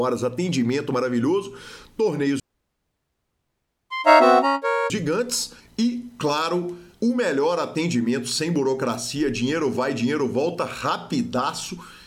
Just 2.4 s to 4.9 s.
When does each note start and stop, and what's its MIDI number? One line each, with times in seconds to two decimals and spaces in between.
3.91 4.02 84
4.06 4.19 63
4.06 4.19 73
4.06 4.19 76
4.06 4.19 77
4.06 4.19 82
4.20 4.39 59
4.20 4.39 60
4.20 4.39 66
4.20 4.39 76
4.43 4.55 61
4.43 4.55 82
4.63 4.87 70
4.63 4.87 73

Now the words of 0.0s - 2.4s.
horas, atendimento maravilhoso, torneios